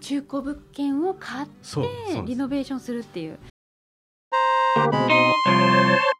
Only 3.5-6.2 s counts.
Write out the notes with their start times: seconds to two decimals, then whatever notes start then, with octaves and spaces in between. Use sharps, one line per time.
4.32 C5 A#5
4.76 D2 A#3 G4
4.92 B2 G#3 C4 B5
5.10 D#4 C6
5.46 C2 F3 C5 C#5 A5